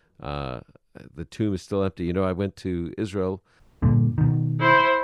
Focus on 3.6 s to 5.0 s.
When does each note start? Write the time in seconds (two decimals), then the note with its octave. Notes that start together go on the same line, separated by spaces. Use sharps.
3.82 G2 A#2 D3
4.18 B2 D#3
4.60 E4 C5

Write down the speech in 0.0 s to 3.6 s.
Uh, the tomb is still empty. You know, I went to Israel